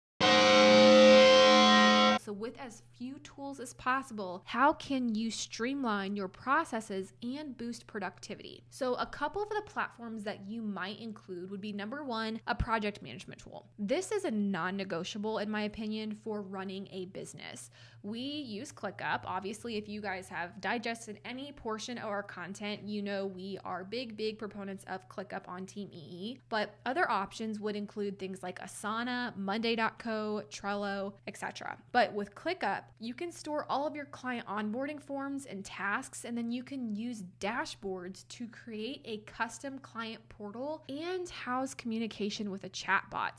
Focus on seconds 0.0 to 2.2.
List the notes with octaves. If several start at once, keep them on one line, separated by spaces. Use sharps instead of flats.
C5 F#5